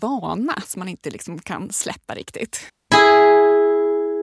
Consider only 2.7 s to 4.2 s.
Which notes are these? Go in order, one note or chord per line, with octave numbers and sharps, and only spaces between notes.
E4 G#4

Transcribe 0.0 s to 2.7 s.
vana som man inte liksom kan släppa riktigt?